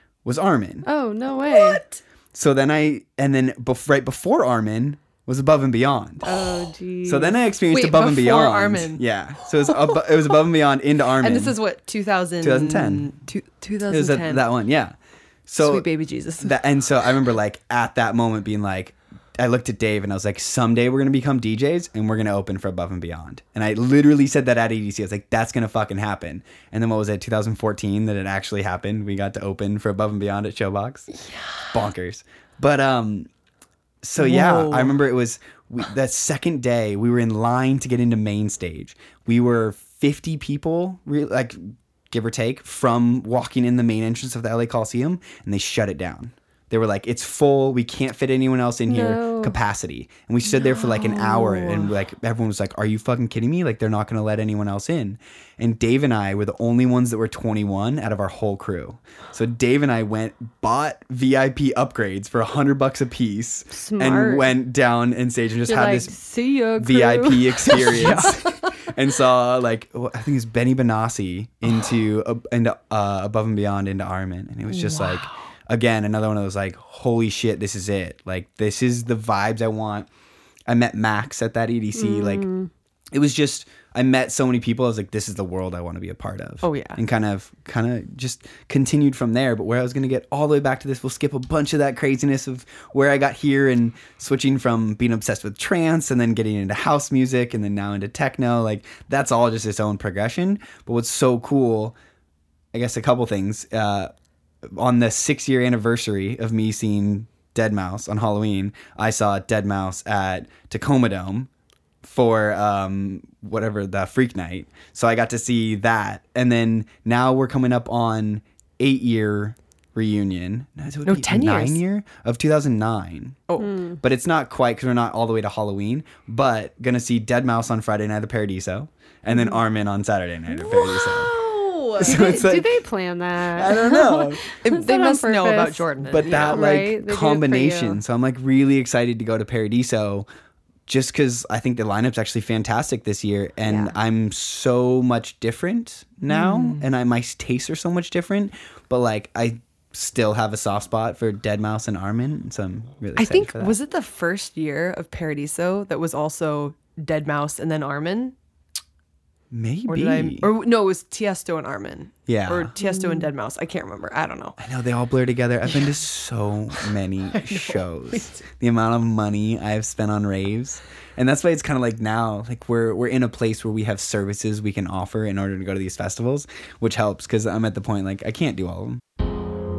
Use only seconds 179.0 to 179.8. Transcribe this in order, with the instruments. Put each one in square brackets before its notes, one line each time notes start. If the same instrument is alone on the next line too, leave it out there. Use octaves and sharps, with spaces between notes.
[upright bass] F2 [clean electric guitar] F3 G#3 C4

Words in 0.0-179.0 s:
was Armin. Oh, no way. What? So then I, and then bef- right before Armin was Above and Beyond. Oh, geez. So then I experienced Wait, Above and before Beyond. Armin? Yeah. So it was, ab- it was Above and Beyond into Armin. And this is what 2000, 2010. two- it was 2010. at that one. Yeah. So Sweet baby Jesus. that and so I remember like at that moment being like I looked at Dave and I was like, someday we're gonna become DJs and we're gonna open for Above and Beyond. And I literally said that at EDC. I was like, that's gonna fucking happen. And then what was it, 2014 that it actually happened? We got to open for Above and Beyond at Showbox. Yeah. Bonkers. But um so yeah, I remember it was we, that second day we were in line to get into main stage. We were 50 people, re- like give or take, from walking in the main entrance of the LA Coliseum, and they shut it down. They were like, "It's full. We can't fit anyone else in here. Capacity." And we stood there for like an hour, and like everyone was like, "Are you fucking kidding me? Like they're not going to let anyone else in." And Dave and I were the only ones that were 21 out of our whole crew. So Dave and I went bought VIP upgrades for a hundred bucks a piece, Smart. and went down and stage and just You're had like, this ya. VIP experience and saw like wh- I think it's Benny Benassi into uh, into uh, above and beyond into Armin, and it was just like again another one of those like holy shit, this is it. Like this is the vibes I want. I met Max at that EDC. Like it was just I met so many people. I was like, this is the world I want to be a part of. Oh, yeah. and kind of kind of just continued from there. But where I was gonna get all the way back to this, we'll skip a bunch of that craziness of where I got here and switching from being obsessed with trance and then getting into house music and then now into techno. Like that's all just its own progression. But what's so cool, I guess, a couple things. Uh, on the six year anniversary of me seeing Dead Mouse on Halloween, I saw Dead Mouse at Tacoma Dome for um, whatever the Freak Night. So I got to see that, and then now we're coming up on eight year reunion. No, is it No, eight- 10 Nine year of two thousand nine. Oh, But it's not quite because we're not all the way to Halloween. But gonna see Dead Mouse on Friday night at Paradiso, and then Armin on Saturday night at Paradiso. So it's Do like they plan that? I don't know. they that on must know about? Jordan. but that right? They like do it for combination. So I'm like really excited to go to Paradiso just because I think the lineup's actually fantastic this year, and Yeah. I'm so much different now, Mm. and I my tastes are so much different. But like I still have a soft spot for Dead Mouse and Armin, so I'm really. I think for that. was it the first year of Paradiso that was also Dead Mouse and then Armin? Maybe Or did I? Or no, it was Tiesto and Armin. Yeah. Or Tiesto and Dead Mouse. I can't remember. I don't know. I know they all blur together. I've been to so many shows. The amount of money I've spent on raves. And that's why it's kind of like now, like we're we're in a place where we have services we can offer in order to go to these festivals, which helps because I'm at the point like I can't do all of them.